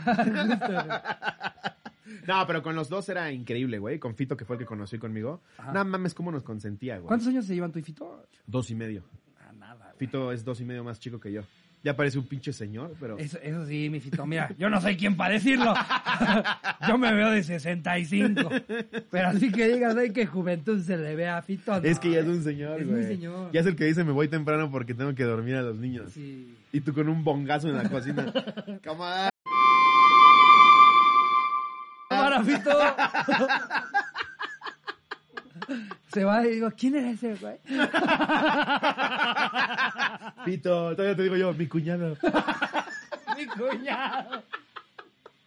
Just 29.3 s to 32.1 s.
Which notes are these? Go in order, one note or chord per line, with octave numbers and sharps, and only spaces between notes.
C6 D6